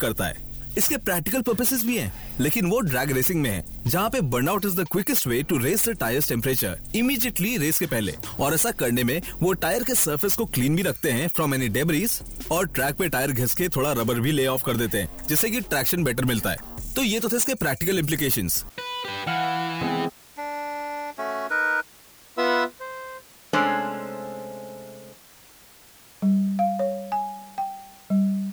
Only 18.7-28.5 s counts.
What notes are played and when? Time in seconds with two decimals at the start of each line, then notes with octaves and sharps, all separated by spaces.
18.78 B4
19.05 G4 B4
19.27 E3 F5 F#5 F6
19.81 G#3 B3 C4
20.37 D4
21.18 A3 C#4 F#4
21.50 D#4 A#4 B4
22.38 B3 F4 B4 E5 F#5 E6
22.80 C5
23.53 C3 G#3 A3 C#4 D4 C5
26.22 G3
26.59 F5
26.79 C#5
27.12 G#5
27.58 G5
28.10 G3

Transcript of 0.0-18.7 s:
करता है. इसके प्रैक्टिकल पर्पसेस भी हैं, लेकिन वो ड्रैग रेसिंग में है जहाँ पे burnout is the quickest way to raise the tyres temperature immediately race के पहले। और ऐसा करने में वो टायर के सरफेस को क्लीन भी रखते हैं फ्रॉम एनी डेबरीज और ट्रैक पे टायर घिस के थोड़ा रबर भी ले ऑफ़ कर देते हैं जिससे की ट्रैक्शन बेटर मिलता है। तो ये तो थे इसके प्रैक्टिकल इम्प्लीकेशन